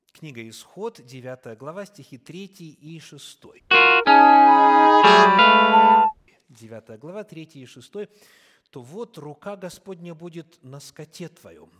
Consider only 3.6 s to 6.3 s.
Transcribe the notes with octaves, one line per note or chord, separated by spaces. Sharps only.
F4 F#4 A#4
C#4 D#4 G#4 G#5 A5
B5
F#3 G3 A3 G#4
G#3 A3 B4 F5
A5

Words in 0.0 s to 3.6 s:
Книга «Исход», 9 глава, стихи 3 и 6.